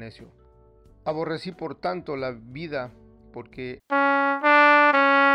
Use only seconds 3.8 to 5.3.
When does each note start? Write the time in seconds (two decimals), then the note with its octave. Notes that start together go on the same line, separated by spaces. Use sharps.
3.92 C#4
4.43 D4
4.94 C#4